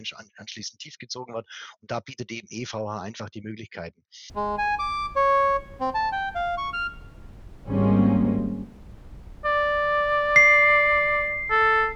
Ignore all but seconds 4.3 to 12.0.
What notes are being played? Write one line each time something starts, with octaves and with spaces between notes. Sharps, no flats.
G#3
G#5
D6
C#5
C4
A5
G5
F5
C#6
F6
G#1 G3 G#3 A#3 C4 C#4
D5
C7
A4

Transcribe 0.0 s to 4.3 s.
anschließend tiefgezogen werden. Und da bietet eben EVH einfach die Möglichkeiten.